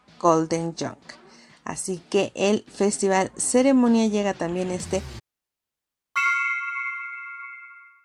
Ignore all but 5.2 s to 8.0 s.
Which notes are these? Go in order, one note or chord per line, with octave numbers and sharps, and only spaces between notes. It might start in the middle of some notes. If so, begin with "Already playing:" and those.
C#6 F6 C7 C#7 E7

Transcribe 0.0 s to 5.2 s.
Golden Junk. Así que el festival ceremonia llega también este